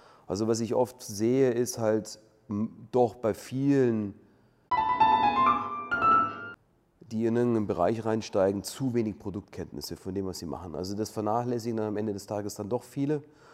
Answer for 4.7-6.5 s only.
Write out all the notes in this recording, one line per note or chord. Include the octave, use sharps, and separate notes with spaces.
B5
A5
B5
A5
A5
G#5
C6
D6
F6
E6
F6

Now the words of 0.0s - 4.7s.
Also was ich oft sehe, ist halt doch bei vielen,